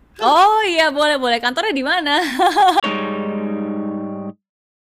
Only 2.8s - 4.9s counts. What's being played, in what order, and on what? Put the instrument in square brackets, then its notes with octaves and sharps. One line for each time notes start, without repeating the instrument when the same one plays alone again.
[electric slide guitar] G#2 G3 G#3 B3 D#4 C#5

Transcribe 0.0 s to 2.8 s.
Oh iya boleh boleh. Kantornya di mana?